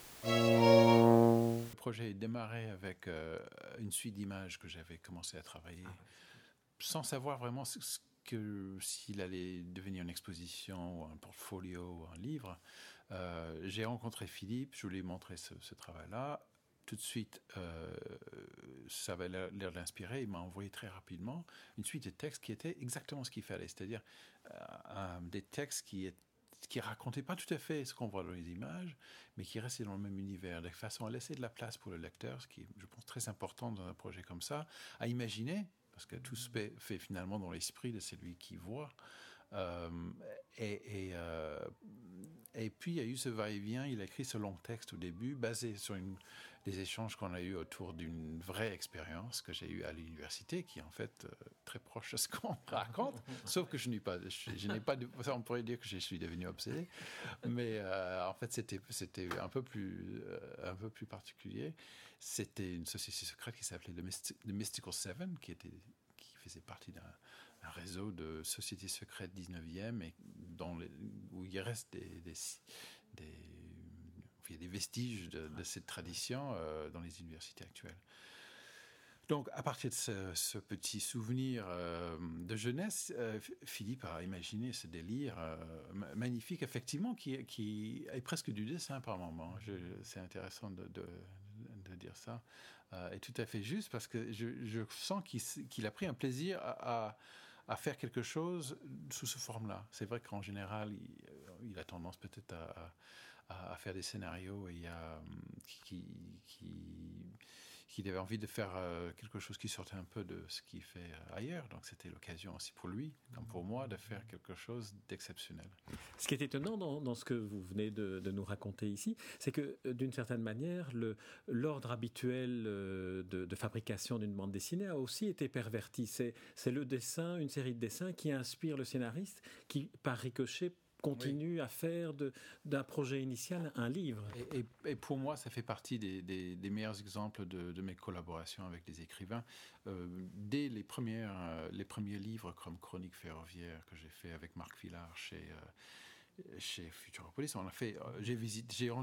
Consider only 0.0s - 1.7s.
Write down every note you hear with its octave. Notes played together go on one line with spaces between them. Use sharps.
A#2 C#5 E5
A#4 C#5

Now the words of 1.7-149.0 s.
projet ait démarré avec euh, une suite d'images que j'avais commencé à travailler, ah sans savoir vraiment ce, ce que s'il allait devenir une exposition ou un portfolio ou un livre, euh, j'ai rencontré Philippe, je lui ai montré ce, travail-là. tout de suite, ça avait l'air d'inspirer. Il m'a envoyé très rapidement une suite de textes qui étaient exactement ce qu'il fallait, c'est-à-dire des textes qui étaient qui pas tout à fait ce qu'on voit dans les images, mais qui restait dans le même univers, de façon à laisser de la place pour le lecteur, ce qui est, je pense, très important dans un projet comme ça, à imaginer, parce que tout se fait finalement dans l'esprit de celui qui voit, euh, et, euh, et, puis, il y a eu ce va-et-vient. Il a écrit ce long texte au début, basé sur des échanges qu'on a eus autour d'une vraie expérience que j'ai eue à l'université, qui est en fait euh, très proche de ce qu'on raconte, sauf que je n'ai pas, je, n'ai pas, on pourrait dire que je suis devenu obsédé, mais en fait, c'était, c'était un peu plus, un peu plus particulier. C'était une société secrète qui s'appelait The, Mystical Seven, qui était, qui faisait partie d'un un réseau de sociétés secrètes 19e et dans où il reste des, des, il y a des vestiges de, cette tradition euh, dans les universités actuelles. Donc, à partir de ce, petit souvenir euh, de jeunesse, euh, Philippe a imaginé ce délire magnifique, effectivement, qui, qui, est presque du dessin par moment. C'est intéressant de, de, de, dire ça. et tout à fait juste, parce que je, sens qu'il a pris un plaisir à à faire quelque chose sous ce forme-là. C'est vrai qu'en général, il, a tendance peut-être à, à, faire des scénarios et à, qui, qui, qu'il avait envie de faire euh, quelque chose qui sortait un peu de ce qu'il fait euh, ailleurs. Donc c'était l'occasion aussi pour lui, comme pour moi, de faire quelque chose d'exceptionnel. Ce qui est étonnant dans, ce que vous venez de, nous raconter ici, c'est que euh, d'une certaine manière, l'ordre habituel de, de fabrication d'une bande dessinée a aussi été perverti. C'est le dessin, une série de dessins qui inspire le scénariste, qui par ricochet continue à faire d'un projet initial un livre. Et, pour moi, ça fait partie des, meilleurs exemples de, mes collaborations avec des écrivains. Euh, dès les, premières, euh, les premiers livres comme Chronique ferroviaire que j'ai fait avec Marc Villard chez... Euh, chez Futuropolis, on a fait. Euh, j'ai visité,